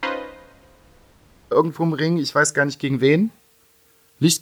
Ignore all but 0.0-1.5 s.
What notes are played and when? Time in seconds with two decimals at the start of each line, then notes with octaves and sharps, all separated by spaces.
0.03 C#4 D#4 F4 B4 C5 D#5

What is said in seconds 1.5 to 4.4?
irgendwo im Ring, ich weiß gar nicht gegen wen. Licht